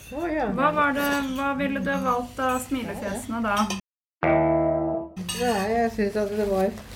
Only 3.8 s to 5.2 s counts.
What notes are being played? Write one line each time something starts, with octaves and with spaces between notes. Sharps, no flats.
D#2 E4